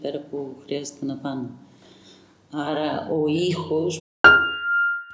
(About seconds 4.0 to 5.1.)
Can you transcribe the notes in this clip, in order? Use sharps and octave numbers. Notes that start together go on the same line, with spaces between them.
F6